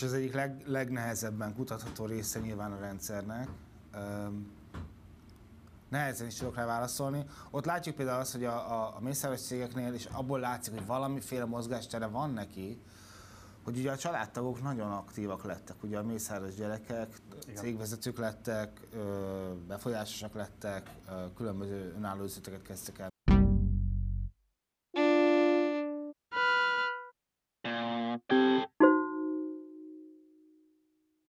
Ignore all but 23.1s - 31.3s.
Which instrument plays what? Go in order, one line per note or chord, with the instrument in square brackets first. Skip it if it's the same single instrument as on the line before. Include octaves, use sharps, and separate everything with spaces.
[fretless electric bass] F#1 [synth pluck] C2 G3
[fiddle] D4 [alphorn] F4
[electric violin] B4 F6
[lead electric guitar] A#2
[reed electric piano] C4 G4 G#6 [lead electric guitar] A4 G5
[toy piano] D#4 F#4 C5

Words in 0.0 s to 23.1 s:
ez egyik leg, legnehezebben kutatható része nyilván a rendszernek. Um, nehezen is tudok rá válaszolni. Ott látjuk például azt, hogy a, a, a mészáros cégeknél, és abból látszik, hogy valamiféle mozgástere van neki, hogy ugye a családtagok nagyon aktívak lettek, ugye a mészáros gyerekek, Igen. cégvezetők lettek, befolyásosak lettek, különböző önálló üzleteket kezdtek el